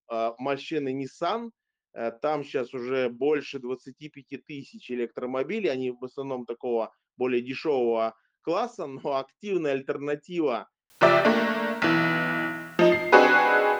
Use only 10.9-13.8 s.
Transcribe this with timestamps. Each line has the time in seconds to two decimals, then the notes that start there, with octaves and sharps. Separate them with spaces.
11.01 F#1 F3 G4 D5 E5
11.25 A3 A#3 D4
11.82 B1 E3
12.79 F3 D#4
12.92 C7
13.12 C4 D4 D#4 F#4 G#4 B4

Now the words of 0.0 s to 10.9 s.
э, машины Nissan, э, там сейчас уже больше 25 тысяч электромобилей, они в основном такого более дешевого класса, но активная альтернатива,